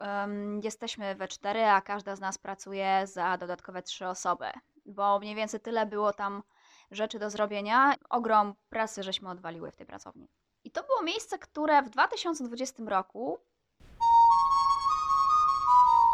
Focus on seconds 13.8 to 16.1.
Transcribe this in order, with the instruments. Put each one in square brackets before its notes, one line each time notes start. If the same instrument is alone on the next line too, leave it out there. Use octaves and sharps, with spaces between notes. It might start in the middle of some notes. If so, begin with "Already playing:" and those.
[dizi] A#5
C#6
C#6
C#6
C#6
D#6
C#6
D#6
C#6
B5
A#5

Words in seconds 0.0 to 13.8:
um, jesteśmy we cztery, a każda z nas pracuje za dodatkowe trzy osoby, bo mniej więcej tyle było tam rzeczy do zrobienia. Ogrom pracy żeśmy odwaliły w tej pracowni. I to było miejsce, które w 2020 roku